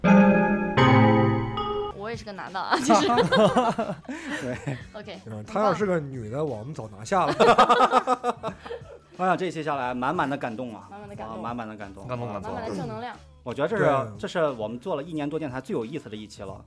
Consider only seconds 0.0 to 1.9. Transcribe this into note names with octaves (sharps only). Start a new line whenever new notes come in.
F3 G3 G#3 D4 G#5
A2 C3 C4 G#4 B5 C#7
G#4